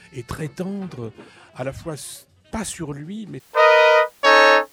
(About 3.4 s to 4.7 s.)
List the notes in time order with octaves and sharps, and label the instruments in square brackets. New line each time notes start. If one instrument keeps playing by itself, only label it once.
[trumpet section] A#4 B4 D#5
C#4 D#4 A4 C#5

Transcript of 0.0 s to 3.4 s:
et très tendre, à la fois pas sur lui, mais